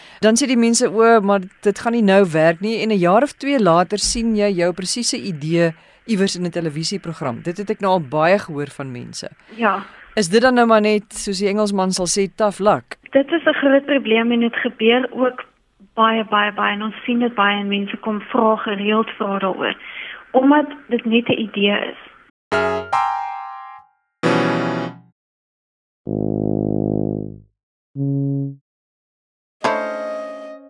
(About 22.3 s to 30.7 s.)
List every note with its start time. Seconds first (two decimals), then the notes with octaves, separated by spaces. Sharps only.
22.52 F#2 G#4 E5 F6
22.93 G5 G#5 A#5 C6 D6 E6
24.23 B2 E3 F3 G3 C#4
26.07 G#1
27.96 C#3
29.64 A3 C#4 D4 E4 C5 C#5 D#5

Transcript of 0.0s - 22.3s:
Dan sê die mense o, maar dit gaan nie nou werk nie en 'n jaar of 2 later sien jy jou presiese idee iewers in 'n televisieprogram. Dit het ek nou al baie gehoor van mense. Ja. Is dit dan nou maar net soos die Engelsman sal sê tough luck? Dit is 'n groot probleem en dit gebeur ook baie baie baie en ons sien dit baie en mense kom vra gereeld vra daaroor. Omdat dit net 'n idee is